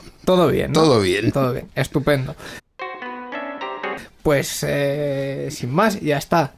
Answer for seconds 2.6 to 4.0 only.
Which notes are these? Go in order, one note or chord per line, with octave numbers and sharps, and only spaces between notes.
F#4 C5
B3 B4
C#4 D4 E5
G4 C5 A#5
G3 C4 F#4 G#4 C#5 F#5